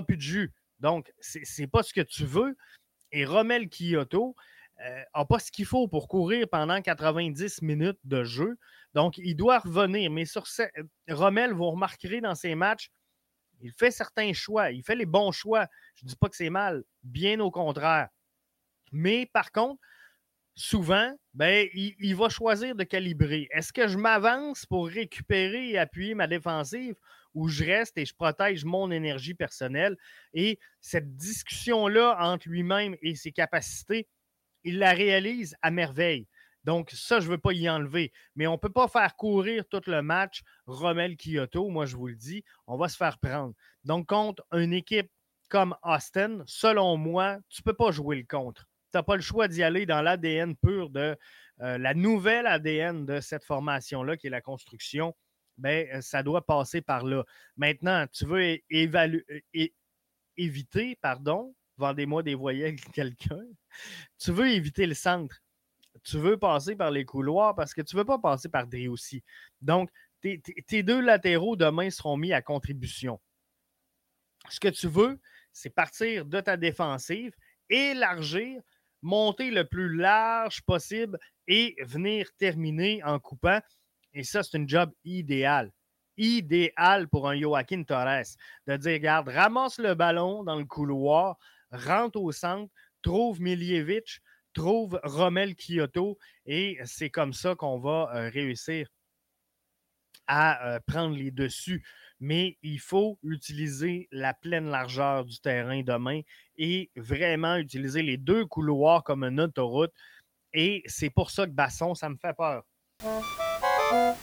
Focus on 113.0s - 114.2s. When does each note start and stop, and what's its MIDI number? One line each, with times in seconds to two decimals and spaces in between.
113.03 113.18 57
113.22 113.34 86
113.39 113.55 76
113.39 113.55 86
113.63 113.78 72
113.63 113.78 73
113.63 113.78 78
113.63 113.78 80
113.63 113.78 83
113.63 113.78 84
113.78 113.90 69
113.78 113.90 74
113.78 113.90 84
113.78 113.90 86
113.78 113.90 87
113.91 114.09 59
113.91 114.09 77
113.91 114.09 89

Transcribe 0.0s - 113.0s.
plus de jus. Donc, c'est n'est pas ce que tu veux. Et Romel Kyoto n'a euh, pas ce qu'il faut pour courir pendant 90 minutes de jeu. Donc, il doit revenir. Mais sur ce, Rommel, vous remarquerez dans ses matchs, il fait certains choix. Il fait les bons choix. Je ne dis pas que c'est mal. Bien au contraire. Mais par contre, souvent, ben, il, va choisir de calibrer. Est-ce que je m'avance pour récupérer et appuyer ma défensive ou je reste et je protège mon énergie personnelle? Et cette discussion-là entre lui-même et ses capacités, il la réalise à merveille. Donc, ça, je ne veux pas y enlever. Mais on ne peut pas faire courir tout le match Rommel Kyoto, moi, je vous le dis. On va se faire prendre. Donc, contre une équipe comme Austin, selon moi, tu ne peux pas jouer le contre tu n'as pas le choix d'y aller dans l'ADN pur de euh, la nouvelle ADN de cette formation-là, qui est la construction. Ben, euh, ça doit passer par là. Maintenant, tu veux éviter, pardon, vendez-moi des voyelles quelqu'un. Tu veux éviter le centre. Tu veux passer par les couloirs parce que tu ne veux pas passer par des aussi. Donc, tes deux latéraux demain seront mis à contribution. Ce que tu veux, c'est partir de ta défensive, élargir monter le plus large possible et venir terminer en coupant. Et ça, c'est une job idéal. Idéal pour un Joaquin Torres. De dire, regarde, ramasse le ballon dans le couloir, rentre au centre, trouve Miljevic, trouve Rommel Kyoto et c'est comme ça qu'on va euh, réussir à euh, prendre les dessus mais il faut utiliser la pleine largeur du terrain demain et vraiment utiliser les deux couloirs comme une autoroute. Et c'est pour ça que Basson, ça me fait peur.